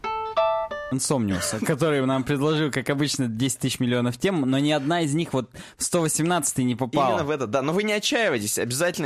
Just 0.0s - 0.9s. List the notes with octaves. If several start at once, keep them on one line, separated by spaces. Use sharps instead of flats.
A4
E5 A5 D6
D5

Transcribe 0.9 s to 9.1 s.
Инсомниуса, который нам предложил, как обычно, 10 тысяч миллионов тем, но ни одна из них вот в 118 не попала. Именно в это, да. Но вы не отчаивайтесь. Обязательно,